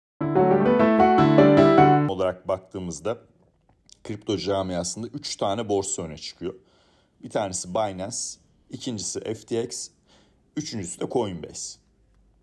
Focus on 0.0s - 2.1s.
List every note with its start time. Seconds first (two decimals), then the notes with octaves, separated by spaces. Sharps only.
0.21 D3 E4
0.35 F#3 A3 F#4
0.51 G3 G4
0.60 A3
0.66 B3 B4
0.79 A3 E4 E5
0.99 A3 F#4 F#5
1.18 D3 E4 E5
1.38 G3 D4 D5
1.57 G3 E4 E5
1.77 D3 F#4 F#5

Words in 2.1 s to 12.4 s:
olarak baktığımızda kripto camiasında 3 tane borsa öne çıkıyor. Bir tanesi Binance, ikincisi FTX, üçüncüsü de Coinbase.